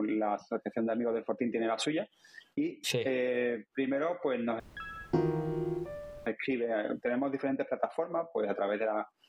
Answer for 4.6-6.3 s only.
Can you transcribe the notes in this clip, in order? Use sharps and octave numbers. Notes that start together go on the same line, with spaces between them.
E6 G#6
D#3 E3 F4 F#4 A#4
D5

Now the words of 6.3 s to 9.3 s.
escribe, tenemos diferentes plataformas, pues a través de la,